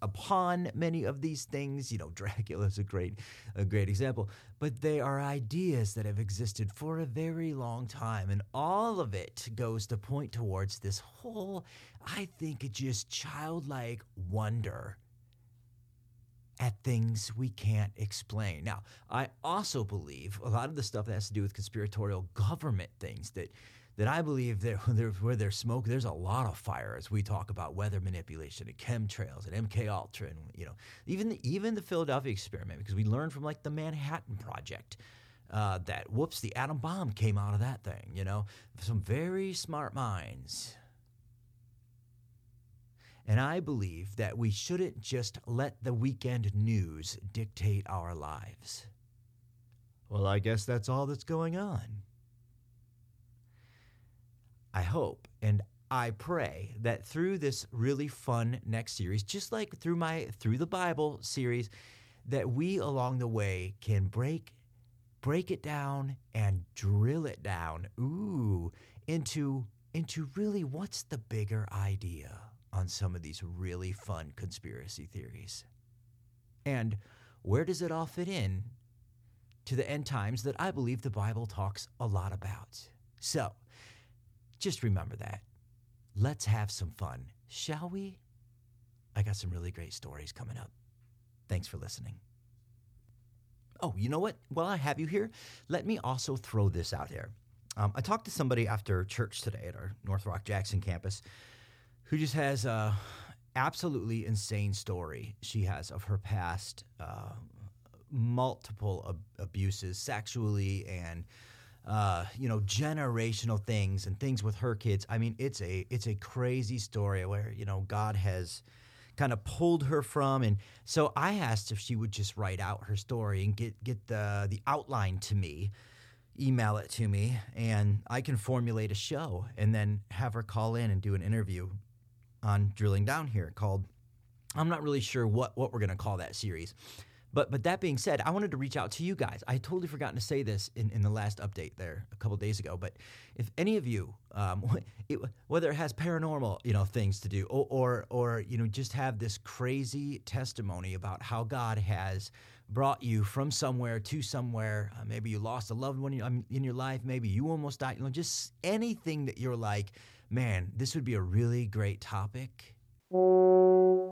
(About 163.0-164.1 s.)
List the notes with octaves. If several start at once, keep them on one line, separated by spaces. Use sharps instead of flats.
F#3